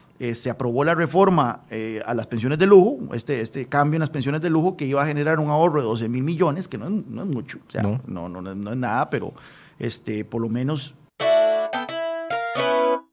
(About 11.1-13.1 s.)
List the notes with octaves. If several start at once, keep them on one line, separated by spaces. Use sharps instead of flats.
A3 D4 E4 F#4
B3 A4 G5
E4
A#4 F5
B3 C#4 E4 B4